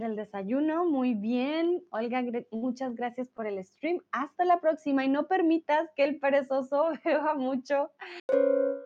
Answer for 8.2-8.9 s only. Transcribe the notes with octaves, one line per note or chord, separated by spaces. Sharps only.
C5
C#4 B4 C#5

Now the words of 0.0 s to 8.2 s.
el desayuno. Muy bien. Olga, muchas gracias por el stream. Hasta la próxima y no permitas que el perezoso beba mucho